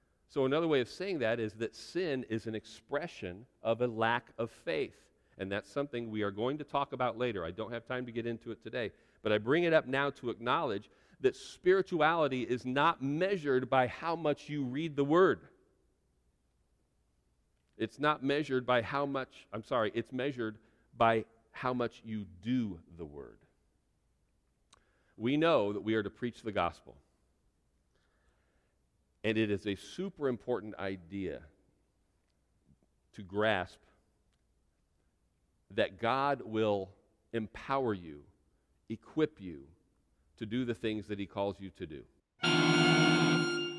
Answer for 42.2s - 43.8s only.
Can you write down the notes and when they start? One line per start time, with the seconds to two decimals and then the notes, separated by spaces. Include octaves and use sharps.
42.44 E2 D3 D#3 F4 F#5 F6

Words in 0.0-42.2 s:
So, another way of saying that is that sin is an expression of a lack of faith. And that's something we are going to talk about later. I don't have time to get into it today. But I bring it up now to acknowledge that spirituality is not measured by how much you read the Word. It's not measured by how much, I'm sorry, it's measured by how much you do the Word. We know that we are to preach the gospel. And it is a super important idea to grasp that God will empower you, equip you, to do the things that he calls you to do.